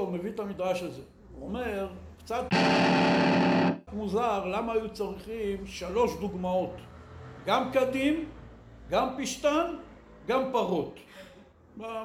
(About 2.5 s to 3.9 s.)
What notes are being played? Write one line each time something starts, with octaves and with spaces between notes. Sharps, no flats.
F3 F#3 A3 C4 D4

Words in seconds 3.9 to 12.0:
מוזר, למה היו צריכים שלוש דוגמאות? גם קדים, גם פשטן, גם פרות. מה,